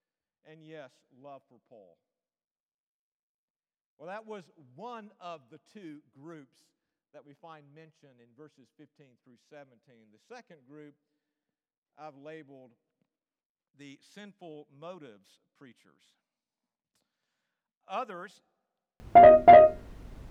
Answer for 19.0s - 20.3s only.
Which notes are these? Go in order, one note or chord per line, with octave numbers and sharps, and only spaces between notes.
F5
D#5
F5
D#5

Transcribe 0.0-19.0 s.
and yes, love for Paul. Well, that was one of the two groups that we find mentioned in verses 15 through 17. The second group I've labeled the sinful motives preachers. Others,